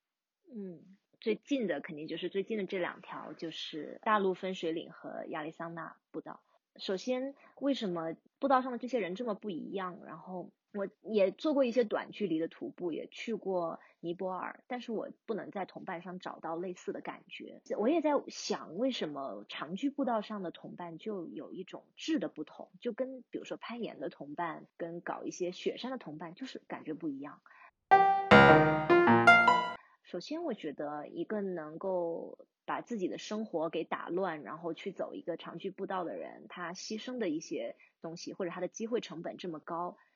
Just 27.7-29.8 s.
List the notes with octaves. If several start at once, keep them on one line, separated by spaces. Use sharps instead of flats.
G4
C#2
D#3
F4
A#2
F5
B5